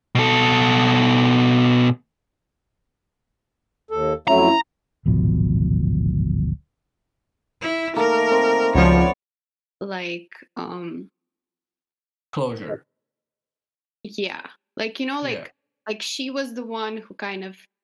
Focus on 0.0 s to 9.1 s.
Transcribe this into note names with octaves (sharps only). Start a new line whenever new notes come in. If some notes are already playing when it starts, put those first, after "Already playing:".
B2 A4
D#2 A4
F2 F#3 A3 C#4 E4 A#5
D1 G#1 B2 F3
E4
D#3 A3 A#3 A#4
C4
C#2 F3 B3 F#4 C#5 D5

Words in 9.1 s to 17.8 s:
like um closure yeah like you know like yeah. like she was the one who kind of